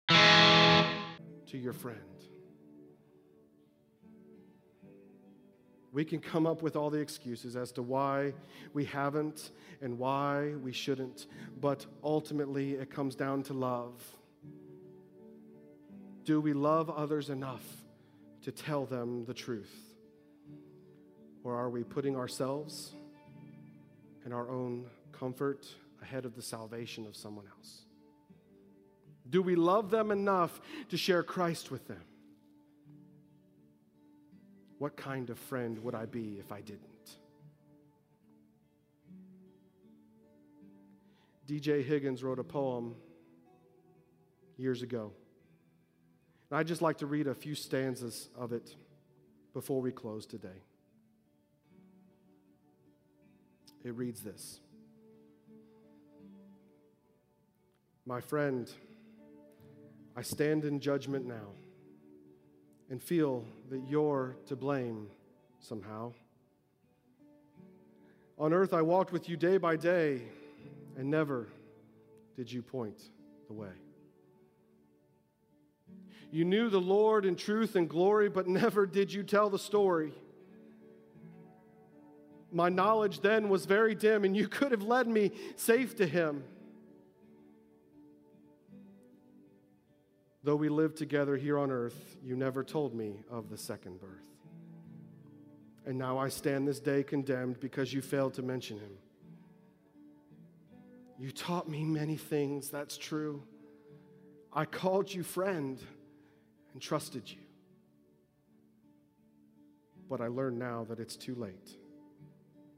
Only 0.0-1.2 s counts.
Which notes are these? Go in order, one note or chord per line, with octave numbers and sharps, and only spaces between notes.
E3 G#3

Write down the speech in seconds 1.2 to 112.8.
to your friend. We can come up with all the excuses as to why we haven't and why we shouldn't, but ultimately it comes down to love. Do we love others enough to tell them the truth? Or are we putting ourselves and our own comfort ahead of the salvation of someone else? Do we love them enough to share Christ with them? What kind of friend would I be if I didn't? D.J. Higgins wrote a poem years ago. And I'd just like to read a few stanzas of it. before we close today. It reads this My friend, I stand in judgment now and feel that you're to blame somehow. On earth, I walked with you day by day, and never did you point the way. You knew the Lord in truth and glory, but never did you tell the story. My knowledge then was very dim, and you could have led me safe to Him. Though we lived together here on earth, you never told me of the second birth. And now I stand this day condemned because you failed to mention him. You taught me many things, that's true. I called you friend and trusted you. But I learn now that it's too late,